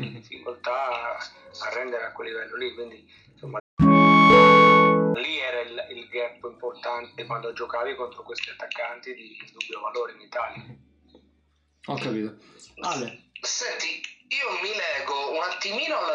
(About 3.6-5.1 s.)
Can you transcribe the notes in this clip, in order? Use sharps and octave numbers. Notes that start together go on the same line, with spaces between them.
E3 G#3 C#4 C#6
A4 B4